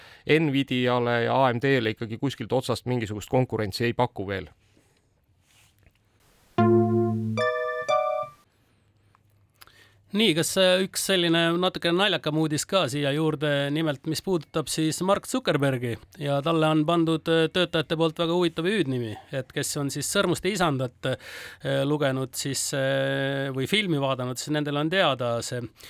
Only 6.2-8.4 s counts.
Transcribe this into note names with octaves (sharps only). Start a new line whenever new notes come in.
A2 A3 F4
B4 D#5 D6 A6
D5 D#5 F#5 D6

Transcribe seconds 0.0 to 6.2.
Nvidiale ja AMD-le ikkagi kuskilt otsast mingisugust konkurentsi ei paku veel